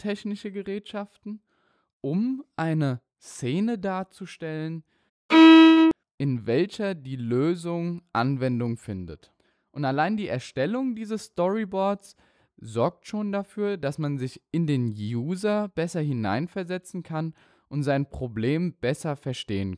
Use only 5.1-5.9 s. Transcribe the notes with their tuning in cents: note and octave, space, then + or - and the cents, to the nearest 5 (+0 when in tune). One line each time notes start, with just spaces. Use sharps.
E4 -35